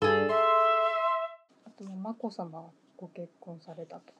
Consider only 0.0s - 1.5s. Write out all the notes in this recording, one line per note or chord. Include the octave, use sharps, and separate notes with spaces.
G2 G#4 A4
E5 C6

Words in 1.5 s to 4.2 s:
とも眞子さまがご結婚されたと。